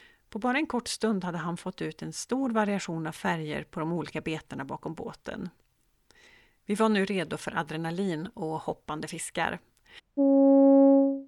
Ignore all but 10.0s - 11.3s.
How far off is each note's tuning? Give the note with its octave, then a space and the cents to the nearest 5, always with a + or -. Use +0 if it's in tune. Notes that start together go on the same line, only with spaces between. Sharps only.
C#4 -20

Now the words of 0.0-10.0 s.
På bara en kort stund hade han fått ut en stor variation av färger på de olika betena bakom båten. Vi var nu redo för adrenalin och hoppande fiskar.